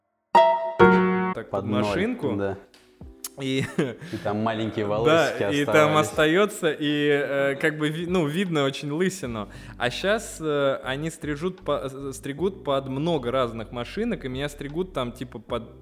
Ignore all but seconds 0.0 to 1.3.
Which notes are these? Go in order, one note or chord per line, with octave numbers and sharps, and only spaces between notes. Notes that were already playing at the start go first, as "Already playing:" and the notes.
E5 A#5
F#3 A#4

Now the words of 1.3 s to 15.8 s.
так под, Под ноль, машинку. Да. И, И там маленькие волосики да, и там остается, и э, как бы ну, видно очень лысину. А сейчас они стрижут по- э, стригут под много разных машинок, и меня стригут там типа под